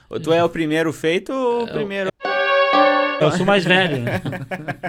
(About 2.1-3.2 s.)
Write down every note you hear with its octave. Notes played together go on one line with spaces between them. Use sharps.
G4 C#5 F#5
D4 G4 C5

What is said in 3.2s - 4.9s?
Eu, eu sou mais velho, né?